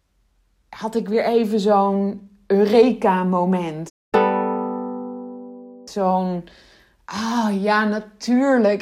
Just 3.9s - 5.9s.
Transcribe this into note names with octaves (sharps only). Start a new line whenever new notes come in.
G3 B3 A4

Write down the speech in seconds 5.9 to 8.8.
Zo'n, ah ja, natuurlijk.